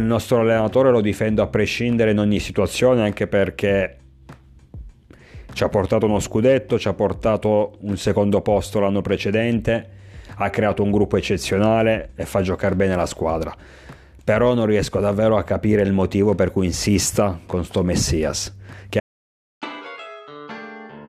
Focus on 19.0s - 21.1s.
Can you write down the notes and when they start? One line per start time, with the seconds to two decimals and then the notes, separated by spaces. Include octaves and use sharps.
19.63 D4 E4 G4 G#4 B4 C5
19.82 A#4 B4 C#5 F5
19.98 G#4 E5
20.28 D3
20.49 A3 A#3 D4 G4 G#4
20.89 D2 A#2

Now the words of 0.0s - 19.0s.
nostro allenatore lo difendo a prescindere in ogni situazione, anche perché ci ha portato uno scudetto, ci ha portato un secondo posto l'anno precedente, ha creato un gruppo eccezionale e fa giocare bene la squadra. Però non riesco davvero a capire il motivo per cui insista con sto Messias, che